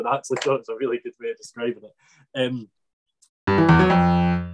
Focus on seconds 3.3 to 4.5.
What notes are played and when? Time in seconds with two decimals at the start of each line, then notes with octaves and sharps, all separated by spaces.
3.47 G2
3.58 E3
3.69 E2
3.79 F#3
3.90 F2